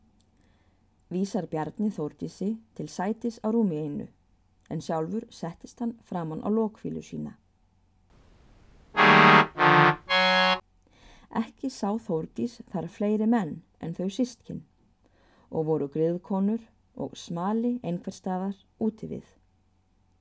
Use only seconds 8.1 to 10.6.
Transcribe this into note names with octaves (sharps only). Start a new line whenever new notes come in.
D#3 F#3 G3 A3 A#3 G#4
D3 D#3 F3
F#3 C#5 G#5 C6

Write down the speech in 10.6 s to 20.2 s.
Ekki sá þórdís þar fleiri menn en þau sístkinn og voru griðkonur og smali einhver staðar úti við.